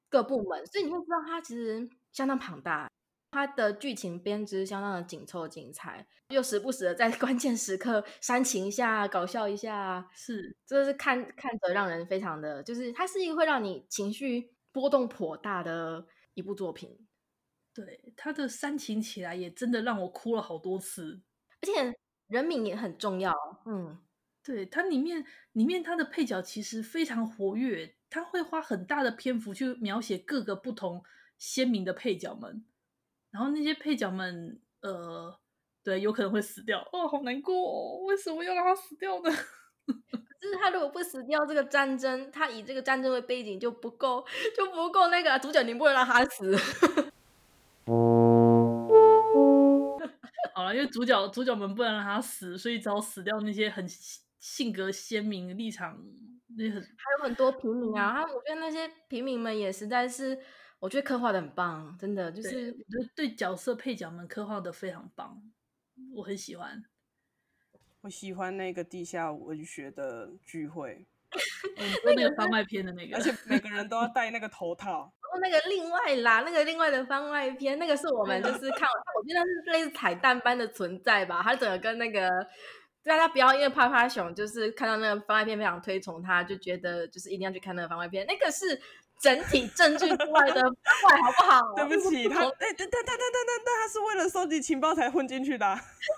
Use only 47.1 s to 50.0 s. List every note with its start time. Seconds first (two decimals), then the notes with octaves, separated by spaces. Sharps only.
47.89 A#2
48.90 A4
49.36 C#4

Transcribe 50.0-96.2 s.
好了，因为主角主角们不能让他死，所以只好死掉那些很性格鲜明、立场那很还有很多平民啊。他我觉得那些平民们也实在是，我觉得刻画的很棒，真的就是我觉得对角色配角们刻画的非常棒，我很喜欢。我喜欢那个地下文学的聚会。那个番外篇的那个，而且每个人都要戴那个头套。然后那个另外啦，那个另外的番外篇，那个是我们就是看，我觉得是类似彩蛋般的存在吧。他整个跟那个大家不要因为啪啪熊就是看到那个番外篇非常推崇他，就觉得就是一定要去看那个番外篇。那个是。整体证据之外的坏，好不好？对不起，他哎，对对对对对对，他是为了收集情报才混进去的、啊。